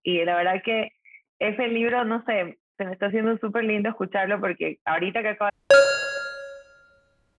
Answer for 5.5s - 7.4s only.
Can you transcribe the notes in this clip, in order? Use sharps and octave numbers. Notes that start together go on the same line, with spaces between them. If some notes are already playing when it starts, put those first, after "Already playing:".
C#5 F6